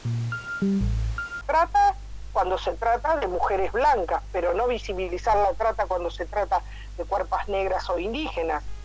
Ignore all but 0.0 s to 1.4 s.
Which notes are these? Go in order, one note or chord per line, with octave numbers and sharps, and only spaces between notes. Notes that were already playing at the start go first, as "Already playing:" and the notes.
A#2
F6
G3
A1
F6